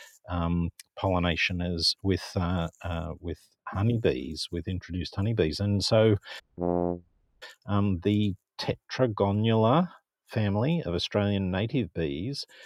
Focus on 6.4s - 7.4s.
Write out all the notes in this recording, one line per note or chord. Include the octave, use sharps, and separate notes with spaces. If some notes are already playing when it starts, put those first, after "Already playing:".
F2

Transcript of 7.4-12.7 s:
um, the Tetragonula family of Australian native bees,